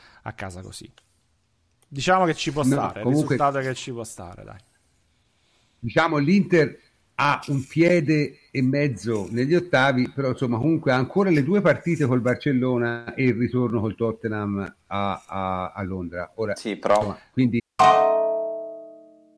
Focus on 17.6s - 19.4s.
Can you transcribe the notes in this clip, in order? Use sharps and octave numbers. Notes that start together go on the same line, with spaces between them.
A3 D#4 D#5 F#5 C6 D6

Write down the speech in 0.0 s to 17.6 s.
a casa così. Diciamo che ci può stare, no, comunque, il risultato è che ci può stare, dai. Diciamo l'Inter ha un piede e mezzo negli ottavi, però insomma comunque ha ancora le due partite col Barcellona e il ritorno col Tottenham a, a, a Londra. Ora, sì, però insomma, quindi...